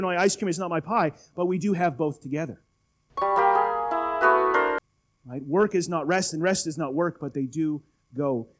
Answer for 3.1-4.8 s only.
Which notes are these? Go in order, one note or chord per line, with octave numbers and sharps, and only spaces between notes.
G3 C#6
G3 A#3 G4
G#4
E4
A3 B3 F#4 B4
D4 A#4 C5